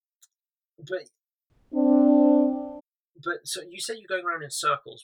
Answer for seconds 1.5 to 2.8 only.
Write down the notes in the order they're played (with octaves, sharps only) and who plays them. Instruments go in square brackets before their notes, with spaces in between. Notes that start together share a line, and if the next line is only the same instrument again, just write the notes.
[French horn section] C4 D4